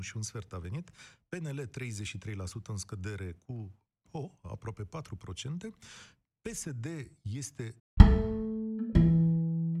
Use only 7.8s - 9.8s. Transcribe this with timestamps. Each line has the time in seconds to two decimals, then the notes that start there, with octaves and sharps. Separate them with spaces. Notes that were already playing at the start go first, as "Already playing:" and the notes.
8.00 A3
8.95 E3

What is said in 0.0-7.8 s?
și un sfert a venit, PNL 33% în scădere cu oh, aproape 4%, PSD este